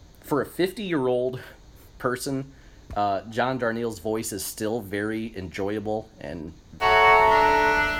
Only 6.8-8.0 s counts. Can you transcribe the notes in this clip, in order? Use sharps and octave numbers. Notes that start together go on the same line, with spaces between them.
F#4 A4 C#5 E5 A#5
D4